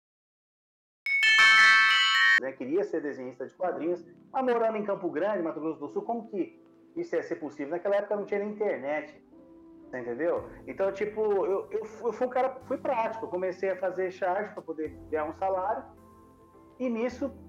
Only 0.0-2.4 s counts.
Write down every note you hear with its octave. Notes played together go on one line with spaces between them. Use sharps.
C#7
A6 C#7 E7 G7
C#6 E6 G6 A6 C#7 D7
G6 A6 B6 C#7
E6 B6 D7 F#7
A#6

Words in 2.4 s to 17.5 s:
né? Queria ser desenhista de quadrinhos. Mas morando em Campo Grande, Mato Grosso do Sul, como que isso ia ser possível? Naquela época não tinha nem internet, entendeu? Então, tipo, eu, eu, eu fui um cara, fui prático. comecei a fazer charge para poder ganhar um salário. E nisso